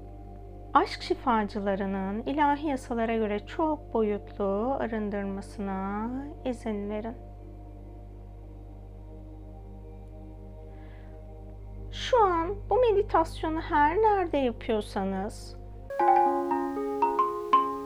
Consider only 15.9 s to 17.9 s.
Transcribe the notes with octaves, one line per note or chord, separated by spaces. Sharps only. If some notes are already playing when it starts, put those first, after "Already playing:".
Already playing: C#5
F4 G#5
G5
G#5
C#4
C#4 A#5
G#4
F4 A#5
C6
G#4
C#4 C6